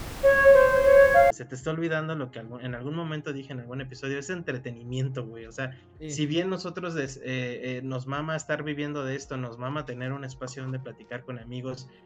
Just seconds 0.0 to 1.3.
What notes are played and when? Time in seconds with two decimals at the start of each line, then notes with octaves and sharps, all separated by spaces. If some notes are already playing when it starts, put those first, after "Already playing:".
0.23 C#5
0.54 C5
0.84 C#5
1.14 F5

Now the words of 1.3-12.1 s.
Se te está olvidando lo que en algún momento dije en algún episodio, es entretenimiento, güey. O sea, Sí. si bien nosotros des- eh, eh, nos mama estar viviendo de esto, nos mama tener un espacio donde platicar con amigos,